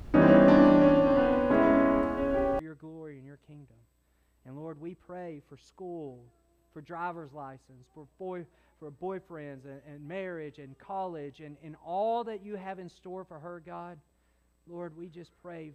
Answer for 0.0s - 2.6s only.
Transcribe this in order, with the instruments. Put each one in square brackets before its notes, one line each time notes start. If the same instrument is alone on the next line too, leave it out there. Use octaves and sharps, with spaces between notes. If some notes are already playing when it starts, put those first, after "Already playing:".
[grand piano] E3 G3 B3 D#4 [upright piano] C#4
[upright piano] C4
C#4
D4
C#4
C4
B3
[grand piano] G#3 C#4 E4
[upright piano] C#4
G4